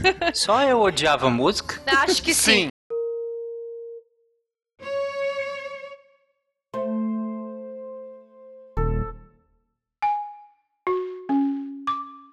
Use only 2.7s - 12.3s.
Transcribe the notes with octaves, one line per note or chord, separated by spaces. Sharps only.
A#4
C#5
A3 C5
D#1 A4
G#5
F#4
C#4
D6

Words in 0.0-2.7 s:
Só eu odiava música? Acho que sim.